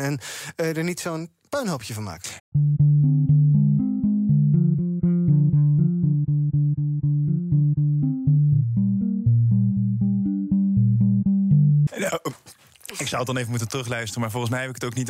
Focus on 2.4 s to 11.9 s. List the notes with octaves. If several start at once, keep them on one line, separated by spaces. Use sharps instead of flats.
D3
D3
C4
D3
G#3
C4
G#3
D3
F3
F3
F3
D3
D3
F3
D3
D3
D3
D3
D3
F3
D3
D3
C4
D3
A#2
G3
A#3
A#2
G3
A#2
G3
D4
G3
A#2
G3
G3
D3